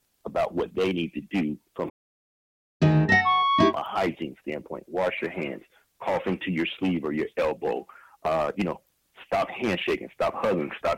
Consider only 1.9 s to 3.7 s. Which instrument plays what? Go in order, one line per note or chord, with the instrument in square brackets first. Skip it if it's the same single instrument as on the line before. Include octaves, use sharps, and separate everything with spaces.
[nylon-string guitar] D2 D#3 G#4
[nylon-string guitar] A4 F#5 [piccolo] A#6
[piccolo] C#6
[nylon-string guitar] D#4 E4 G4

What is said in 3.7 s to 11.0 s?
a hygiene standpoint. Wash your hands, cough into your sleeve or your elbow. Uh, you know, stop handshaking, stop hugging, stop